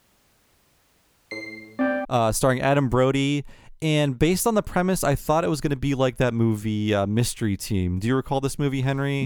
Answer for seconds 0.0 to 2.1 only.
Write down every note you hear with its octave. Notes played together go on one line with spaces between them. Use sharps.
A2 C7
C4 D5 G5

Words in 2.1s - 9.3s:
uh, starring Adam Brody. And based on the premise, I thought it was going to be like that movie uh, Mystery Team. Do you recall this movie, Henry?